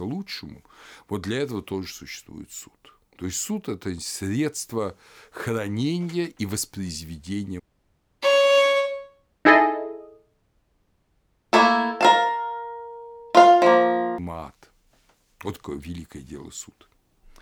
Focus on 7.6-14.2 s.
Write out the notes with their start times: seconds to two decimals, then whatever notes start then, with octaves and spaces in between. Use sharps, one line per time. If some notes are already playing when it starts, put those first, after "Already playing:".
8.23 C#5
9.45 D#4 E4 G#4 A4 D#5
11.53 A3 A#3 E4 A4
12.01 A#4 F5 A5
13.35 F4 F5
13.62 F3 A#3